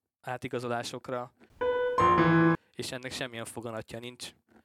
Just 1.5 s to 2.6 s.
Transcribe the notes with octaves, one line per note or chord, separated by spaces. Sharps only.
B4
A#1 C6
E3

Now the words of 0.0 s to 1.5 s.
átigazolásokra,